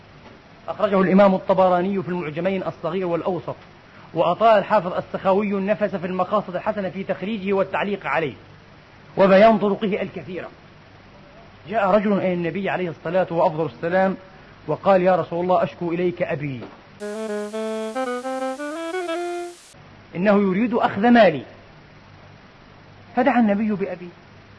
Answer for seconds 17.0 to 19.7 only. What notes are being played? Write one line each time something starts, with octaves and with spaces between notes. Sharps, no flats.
G#3
A3
G#3
A3
C4
B3
C4
C4
D4
D#4
E4
F#4
F4
E4
F4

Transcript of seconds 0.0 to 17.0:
أخرجه الإمام الطبراني في المعجمين الصغير والأوسط. وأطال الحافظ السخاوي النفس في المقاصد الحسنة في تخريجه والتعليق عليه. وبيان طرقه الكثيرة. جاء رجل إلى النبي عليه الصلاة وأفضل السلام وقال يا رسول الله أشكو إليك أبي.